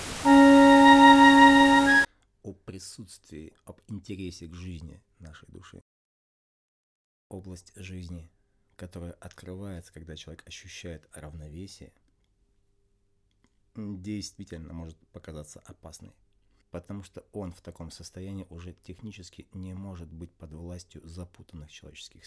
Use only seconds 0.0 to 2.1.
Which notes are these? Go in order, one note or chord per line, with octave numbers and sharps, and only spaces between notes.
C#4 A#5
G#6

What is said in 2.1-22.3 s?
о присутствии, об интересе к жизни нашей души. Область жизни, которая открывается, когда человек ощущает равновесие, действительно может показаться опасной потому что он в таком состоянии уже технически не может быть под властью запутанных человеческих